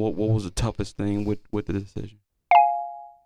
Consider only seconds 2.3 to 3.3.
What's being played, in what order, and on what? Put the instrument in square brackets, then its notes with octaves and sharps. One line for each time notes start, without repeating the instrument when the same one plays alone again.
[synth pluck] F5 G#5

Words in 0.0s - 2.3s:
What what was the toughest thing with with the decision?